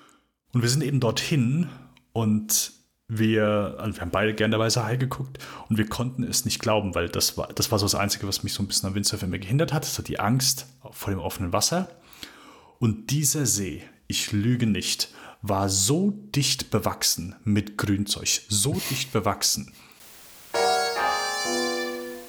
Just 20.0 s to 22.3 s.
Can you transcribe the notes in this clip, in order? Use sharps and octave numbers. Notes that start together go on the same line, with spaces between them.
G3 A#4 C#5 E5 F#5
G#3 A#3 C4 D5 D#6 G6
B3 F4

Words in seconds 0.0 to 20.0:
Und wir sind eben dorthin und wir, also wir haben beide gerne dabei Hai geguckt und wir konnten es nicht glauben, weil das war, das war so das Einzige, was mich so ein bisschen am Windsurfen immer gehindert hat. Das war die Angst vor dem offenen Wasser. Und dieser See, ich lüge nicht, war so dicht bewachsen mit Grünzeug, so dicht bewachsen.